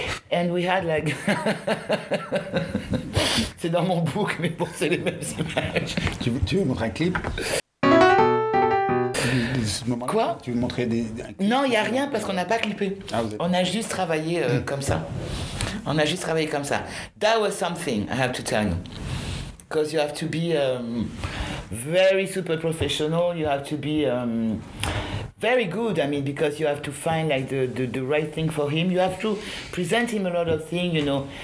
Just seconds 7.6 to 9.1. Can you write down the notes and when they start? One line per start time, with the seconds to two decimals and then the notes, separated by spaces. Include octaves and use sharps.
7.83 B2 C#4
7.91 E4
8.01 F#4
8.09 G4
8.18 B2 A4
8.53 B2 G4
8.62 A4
8.71 G4
8.89 B2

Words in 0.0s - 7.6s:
And we had like. c'est dans mon book, mais bon, c'est les mêmes images. Tu, veux- tu veux montrer un clip